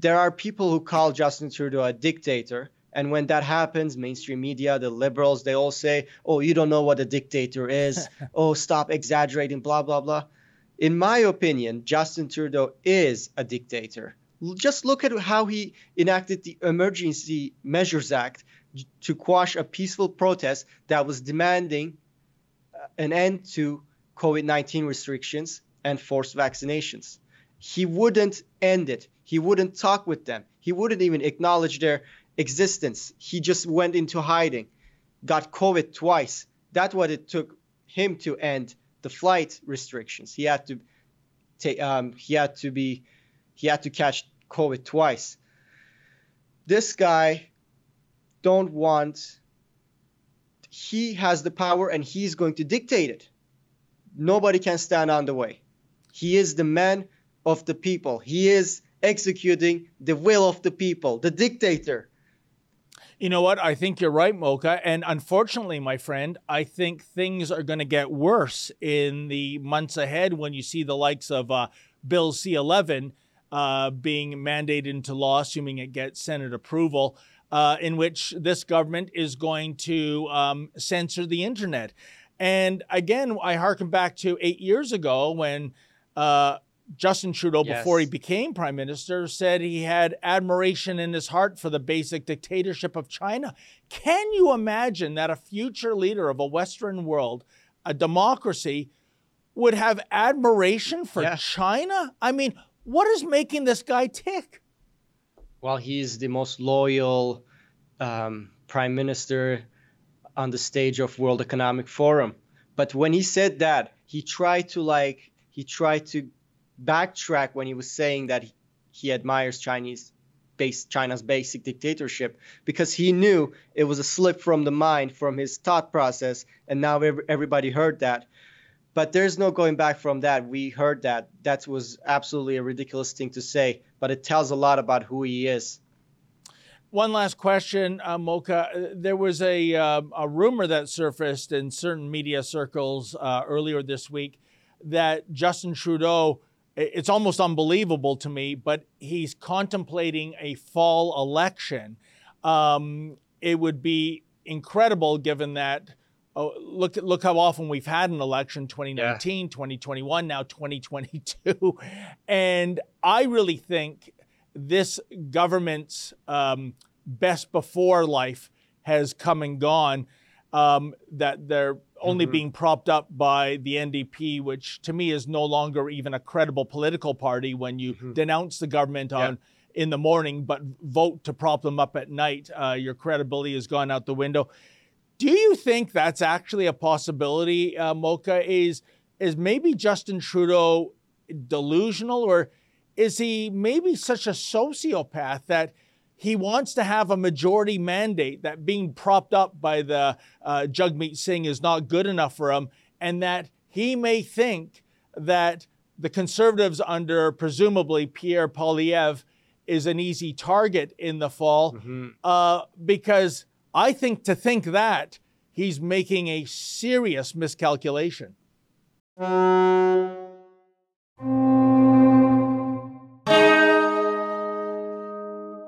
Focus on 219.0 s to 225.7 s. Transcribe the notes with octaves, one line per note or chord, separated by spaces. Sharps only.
F#3
B2 C4
G#3 D#4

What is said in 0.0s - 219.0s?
there are people who call justin trudeau a dictator and when that happens mainstream media the liberals they all say oh you don't know what a dictator is. Oh stop exaggerating blah blah blah in my opinion, Justin Trudeau is a dictator. Just look at how he enacted the Emergency Measures Act to quash a peaceful protest that was demanding uh, an end to COVID 19 restrictions and forced vaccinations. he wouldn't end it. He wouldn't talk with them. He wouldn't even acknowledge their existence. He just went into hiding, got COVID twice. That's what it took him to end the flight restrictions. He had to take. Um, he had to be. He had to catch COVID twice. This guy don't want. He has the power and he's going to dictate it. Nobody can stand on the way. He is the man of the people. He is executing the will of the people, the dictator. You know what? I think you're right, Mocha. And unfortunately, my friend, I think things are going to get worse in the months ahead when you see the likes of uh, Bill C 11 uh, being mandated into law, assuming it gets Senate approval, uh, in which this government is going to um, censor the internet. And again, I harken back to eight years ago when uh, Justin Trudeau, yes. before he became prime minister, said he had admiration in his heart for the basic dictatorship of China. Can you imagine that a future leader of a Western world, a democracy, would have admiration for yeah. China? I mean, what is making this guy tick? Well, he's the most loyal um, prime minister on the stage of World Economic Forum. But when he said that, he tried to like he tried to backtrack when he was saying that he admires Chinese China's basic dictatorship because he knew it was a slip from the mind from his thought process and now everybody heard that. But there's no going back from that. We heard that. That was absolutely a ridiculous thing to say but it tells a lot about who he is. One last question, uh, Mocha. There was a, uh, a rumor that surfaced in certain media circles uh, earlier this week that Justin Trudeau it's almost unbelievable to me, but he's contemplating a fall election. Um, it would be incredible given that. Oh, look look how often we've had an election 2019 yeah. 2021 now 2022 and i really think this government's um, best before life has come and gone um, that they're only mm-hmm. being propped up by the NDP, which to me is no longer even a credible political party when you mm-hmm. denounce the government on in the morning, but vote to prop them up at night. Uh, your credibility has gone out the window. Do you think that's actually a possibility, uh, Mocha? Is is maybe Justin Trudeau delusional, or is he maybe such a sociopath that he wants to have a majority mandate that being propped up by the uh, Jagmeet Singh is not good enough for him, and that he may think that the conservatives under presumably Pierre Poilievre is an easy target in the fall, mm-hmm. uh, because I think to think that he's making a serious miscalculation.